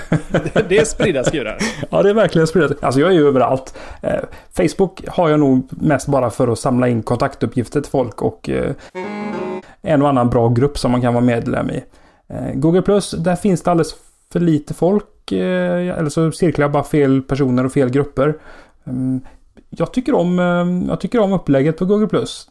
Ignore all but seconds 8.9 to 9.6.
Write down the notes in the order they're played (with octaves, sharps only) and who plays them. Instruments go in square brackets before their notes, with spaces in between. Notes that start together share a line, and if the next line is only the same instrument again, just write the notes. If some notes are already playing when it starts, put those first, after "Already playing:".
[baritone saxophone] F#3
[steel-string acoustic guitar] D#3 [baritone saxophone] G#3
[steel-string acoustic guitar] D#2
[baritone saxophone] F3
[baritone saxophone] F#3 [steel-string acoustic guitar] G#3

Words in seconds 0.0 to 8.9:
det är spridda skurar. Ja, det är verkligen spridda Alltså jag är ju överallt. Eh, Facebook har jag nog mest bara för att samla in kontaktuppgifter till folk och eh,